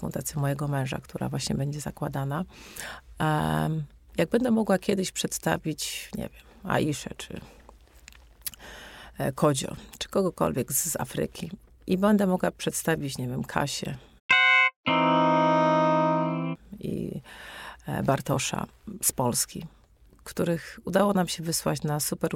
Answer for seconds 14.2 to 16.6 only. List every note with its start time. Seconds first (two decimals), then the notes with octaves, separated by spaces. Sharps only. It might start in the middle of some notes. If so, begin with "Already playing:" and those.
14.31 C5 F#5
14.87 E3 C4 D#4